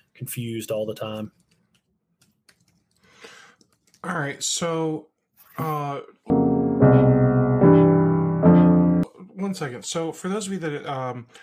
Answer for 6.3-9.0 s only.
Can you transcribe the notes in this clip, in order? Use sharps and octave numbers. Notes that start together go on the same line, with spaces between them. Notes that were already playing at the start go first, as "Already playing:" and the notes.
Already playing: F2 C#3 F#3 A#3
C2 B2 G#3 C4
G2 E3 G3
F2 D3 F3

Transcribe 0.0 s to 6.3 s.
confused all the time all right so uh,